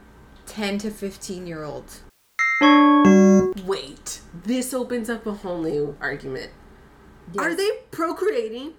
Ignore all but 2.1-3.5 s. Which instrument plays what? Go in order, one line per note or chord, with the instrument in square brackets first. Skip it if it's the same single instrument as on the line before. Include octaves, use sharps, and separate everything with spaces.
[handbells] E6 A#6 C7
D4 C#5 C#6
[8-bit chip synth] G3 [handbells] F#4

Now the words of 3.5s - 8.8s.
Wait, this opens up a whole new argument. Are they procreating?